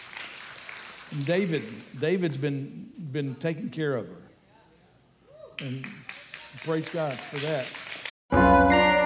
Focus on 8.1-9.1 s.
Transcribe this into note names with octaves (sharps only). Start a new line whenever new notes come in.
C2 F2 F#3 C#4 F4 B4
D4 A#5 A#6 C7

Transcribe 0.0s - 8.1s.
And David, David's been, been taking care of her. And praise God for that.